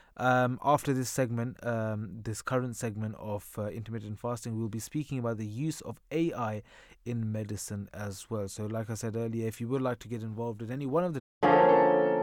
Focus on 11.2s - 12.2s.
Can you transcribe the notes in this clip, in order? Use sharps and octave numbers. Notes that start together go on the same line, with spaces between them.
D3 F3 A#3 C#4 G#4
A4
A#4
A4